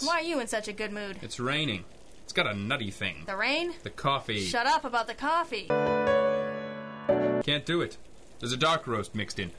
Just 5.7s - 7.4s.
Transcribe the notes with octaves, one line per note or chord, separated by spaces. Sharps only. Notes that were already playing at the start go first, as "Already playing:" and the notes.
Already playing: D3 A3 D4 B4 D5
B4
C#5
B2 F#3 A3 D4 D5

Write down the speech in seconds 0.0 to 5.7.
Why are you in such a good mood? It's raining. It's got a nutty thing. The rain? The coffee. Shut up about the coffee.